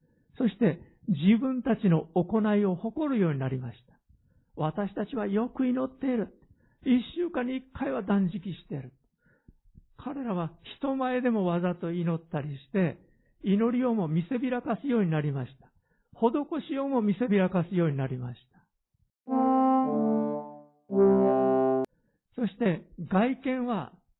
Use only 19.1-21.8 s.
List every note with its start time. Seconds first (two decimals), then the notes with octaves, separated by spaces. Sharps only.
19.29 A#3 C4
19.84 D3 A3
20.92 C3 G3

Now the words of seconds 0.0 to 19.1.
そして自分たちの行いを誇るようになりました。私たちはよく祈っている。一週間に一回は断食している。彼らは人前でもわざと祈ったりして、祈りをも見せびらかすようになりました。施しをも見せびらかすようになりました。